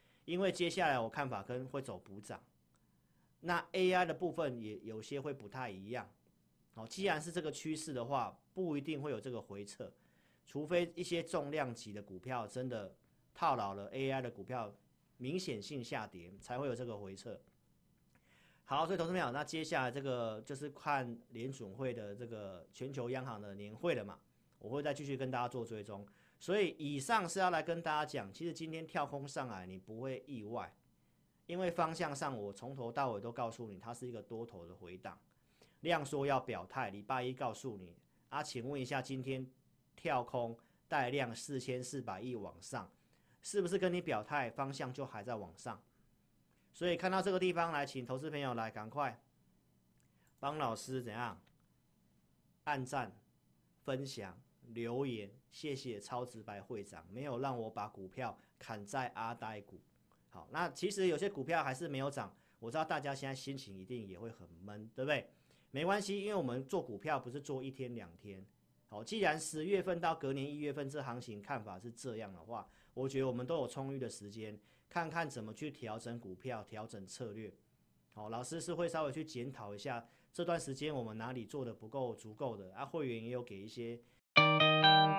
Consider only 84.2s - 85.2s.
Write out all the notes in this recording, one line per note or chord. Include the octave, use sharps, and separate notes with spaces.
D#3 D5
D#3 D#5
G3 G5